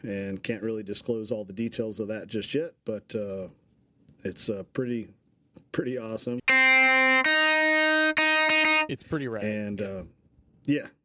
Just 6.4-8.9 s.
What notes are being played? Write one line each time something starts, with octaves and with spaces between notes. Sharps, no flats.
C4
D#4
D#4
D#4
D#4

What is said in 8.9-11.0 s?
It's pretty rad. And uh, yeah,